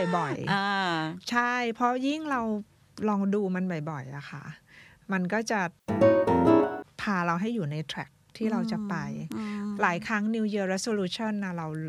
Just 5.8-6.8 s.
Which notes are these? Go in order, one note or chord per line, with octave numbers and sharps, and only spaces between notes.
G2 E3 A3
D#4 E4 F#4 C#5
F2 G3 A#4
C#4 D4 E4 G4 G#4
F#5